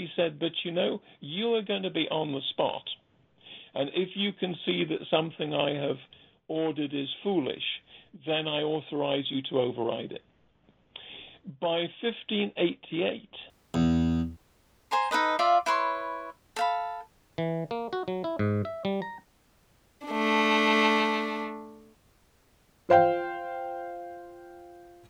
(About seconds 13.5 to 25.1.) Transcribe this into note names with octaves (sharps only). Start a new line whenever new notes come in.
E2
C5 G#5 A#5 C6
D#4 A4 B4 D#5
F4 D5 E5 F5
E4 B4 C#5 C6
A4 F5 B5
E3
A#3
F#4
F#3
E4
G#2
E5
G3
A#5
A3 D4
F4 C5 F5 G5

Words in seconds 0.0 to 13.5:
he said, But you know, you are going to be on the spot. And if you can see that something I have ordered is foolish, then I authorize you to override it. By 1588,